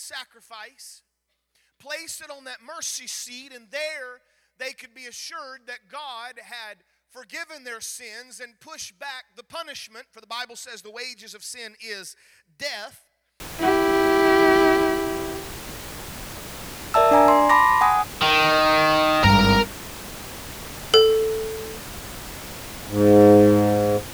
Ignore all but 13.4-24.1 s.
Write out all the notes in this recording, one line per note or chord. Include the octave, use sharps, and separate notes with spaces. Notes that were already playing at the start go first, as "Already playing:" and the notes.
E4 G4
A#4 D5 E5 A5 E6
D4 D5 G#5 A#5
C6
A5 B5 C6 D6 A#6
F#5 G#5 D#6
D#3
G#1 G2 A#4 A#5
A4
G#2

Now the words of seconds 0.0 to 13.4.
sacrifice, place it on that mercy seat, and there they could be assured that God had forgiven their sins and pushed back the punishment, for the Bible says the wages of sin is death.